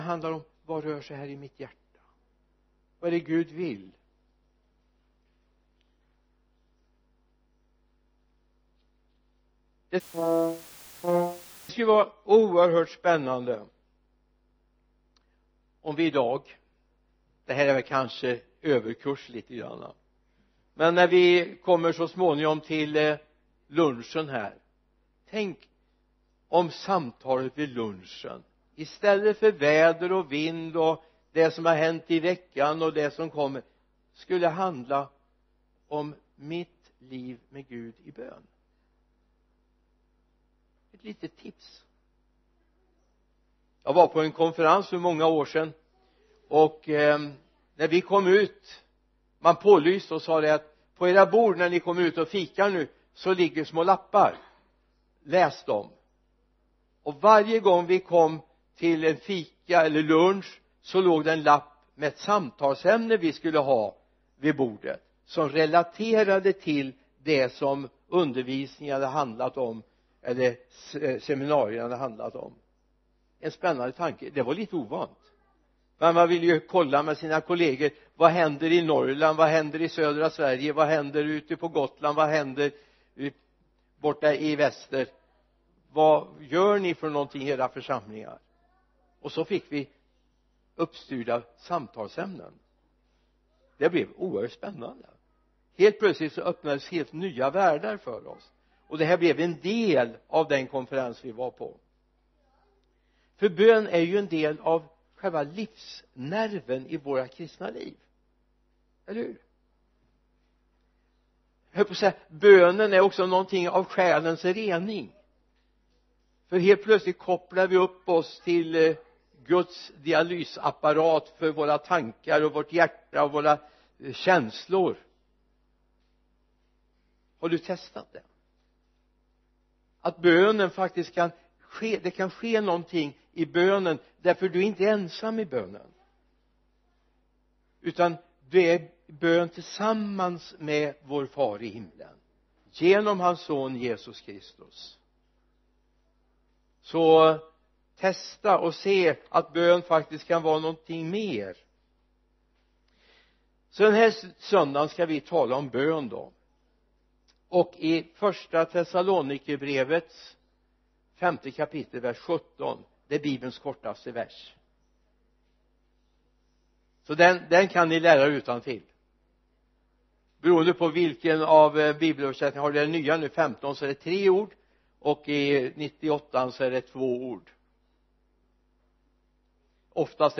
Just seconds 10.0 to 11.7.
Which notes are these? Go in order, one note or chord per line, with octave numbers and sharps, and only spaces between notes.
E3
F3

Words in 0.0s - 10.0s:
det handlar om vad rör sig här i mitt hjärta. Vad är det Gud vill? Det